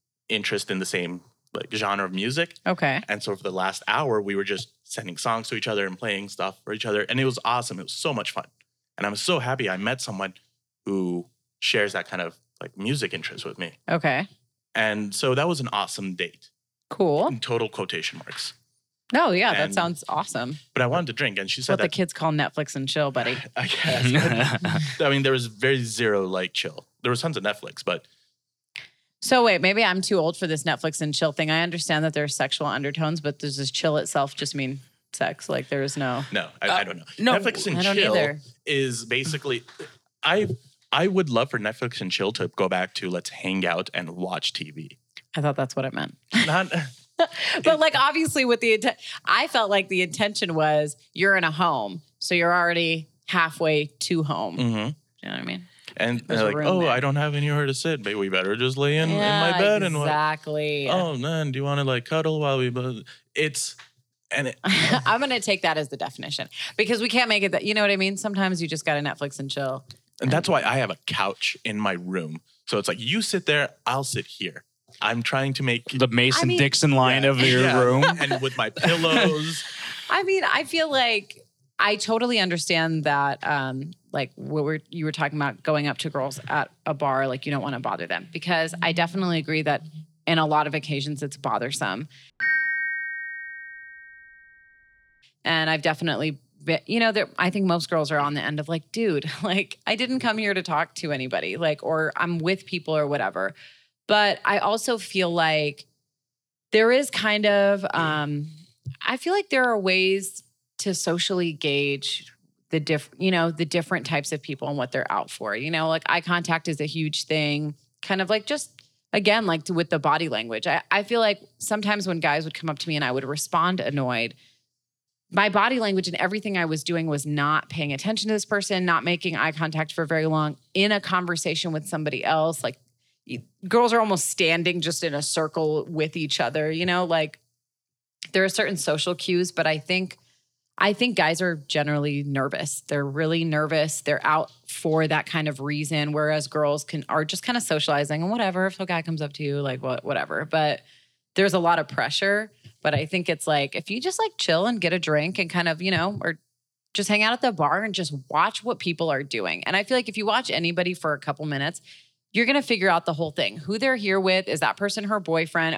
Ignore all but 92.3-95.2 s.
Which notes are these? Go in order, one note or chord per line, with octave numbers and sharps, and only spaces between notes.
G6 A#6 C#7